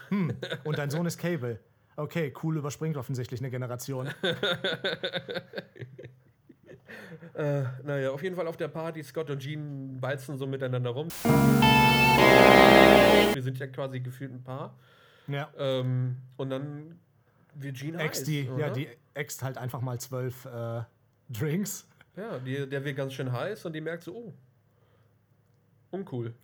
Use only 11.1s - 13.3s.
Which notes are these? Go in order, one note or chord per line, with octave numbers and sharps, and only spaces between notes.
C#2 A#3
B1 A4
C2 G#3
E3
A#1 D5